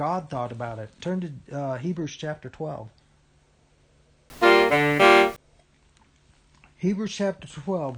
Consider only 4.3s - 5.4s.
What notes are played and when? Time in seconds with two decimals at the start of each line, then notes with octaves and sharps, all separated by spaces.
4.42 G3 A#3 F4
4.71 D3
4.99 G3 A#3 F4